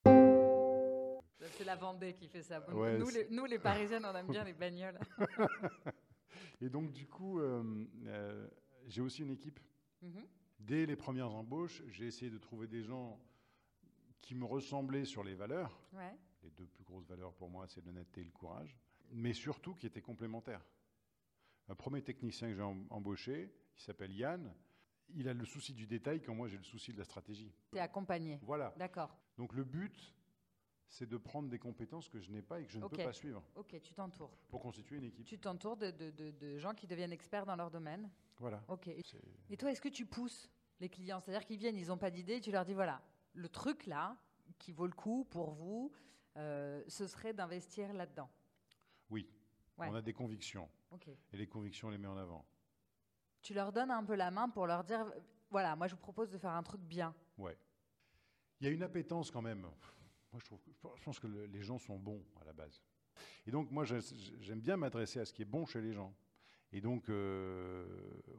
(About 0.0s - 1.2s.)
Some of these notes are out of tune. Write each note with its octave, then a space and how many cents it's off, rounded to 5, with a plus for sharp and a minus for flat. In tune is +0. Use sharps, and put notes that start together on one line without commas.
C4 +0 G4 +0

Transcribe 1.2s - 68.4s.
C'est la Vendée qui fait ça. nous, les, nous, les Parisiennes, on aime bien les bagnoles. Et donc, du coup, euh, euh, j'ai aussi une équipe. Mm-hmm. Dès les premières embauches, j'ai essayé de trouver des gens qui me ressemblaient sur les valeurs. Les deux plus grosses valeurs pour moi, c'est l'honnêteté et le courage, mais surtout qui étaient complémentaires. Un premier technicien que j'ai embauché, il s'appelle Yann, il a le souci du détail quand moi j'ai le souci de la stratégie. Tu es accompagné. Voilà. D'accord. Donc le but, c'est de prendre des compétences que je n'ai pas et que je ne peux pas suivre. Ok, tu t'entoures. Pour constituer une équipe. Tu t'entoures de, de, gens qui deviennent experts dans leur domaine. Voilà. Ok. Et toi, est-ce que tu pousses les clients? C'est-à-dire qu'ils viennent, ils n'ont pas d'idée, tu leur dis voilà, le truc là, qui vaut le coup pour vous, euh, ce serait d'investir là-dedans Oui. On a des convictions. Et les convictions, on les met en avant. Tu leur donnes un peu la main pour leur dire voilà, moi je vous propose de faire un truc bien. Ouais. Il y a une appétence quand même. Moi, je, trouve, je pense que les gens sont bons à la base. Et donc, moi, j'aime bien m'adresser à ce qui est bon chez les gens. Et donc, euh,